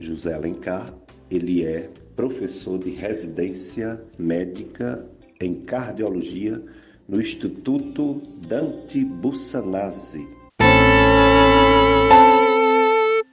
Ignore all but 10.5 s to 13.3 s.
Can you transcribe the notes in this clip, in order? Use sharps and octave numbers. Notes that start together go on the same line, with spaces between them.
A1 A2 C4 C#4 A4 B5
C4 A5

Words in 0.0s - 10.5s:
José Alencar, ele é professor de residência médica em cardiologia no Instituto Dante Bussanese,